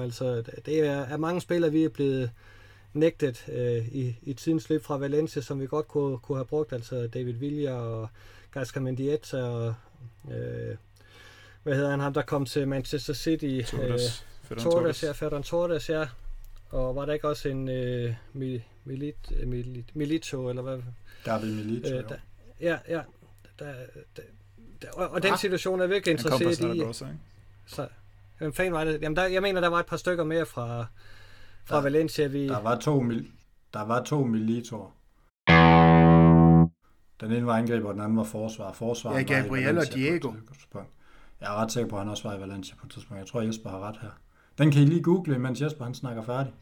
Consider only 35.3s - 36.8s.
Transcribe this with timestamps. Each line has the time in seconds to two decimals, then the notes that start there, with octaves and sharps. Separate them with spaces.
35.49 E2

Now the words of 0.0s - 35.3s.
Altså, det er, er mange spillere, vi er blevet nægtet uh, i, i tidens løb fra Valencia, som vi godt kunne, kunne have brugt. Altså David Villa og Gaskar Mendieta og uh, hvad hedder han, ham der kom til Manchester City? Torres. Øh, Torres, ja, Ferran Torres, ja. Og var der ikke også en øh, Milit, Milit, Milito, eller hvad? David Milito, øh, der, Ja, ja. Der, der, der, og, og den situation er virkelig interesseret i. Også, ikke? Så, hvem fanden var det? Jamen, der, jeg mener, der var et par stykker mere fra, fra der, Valencia. Vi... Der var to, mil, der var to Militoer.